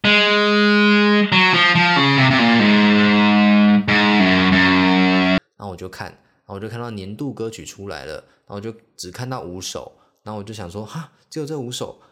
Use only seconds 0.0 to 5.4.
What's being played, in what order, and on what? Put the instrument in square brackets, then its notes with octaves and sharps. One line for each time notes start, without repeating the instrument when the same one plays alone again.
[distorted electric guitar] G#3
F#3
F3
F3
C#3
C3
C3
A#2
G#2
G#2
F#2
F#2